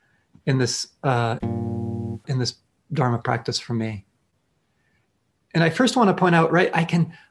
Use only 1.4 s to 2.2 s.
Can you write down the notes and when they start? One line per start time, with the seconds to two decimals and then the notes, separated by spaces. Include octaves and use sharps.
1.42 G2 A#2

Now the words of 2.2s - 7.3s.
in this Dharma practice for me. And I first want to point out, right, I can,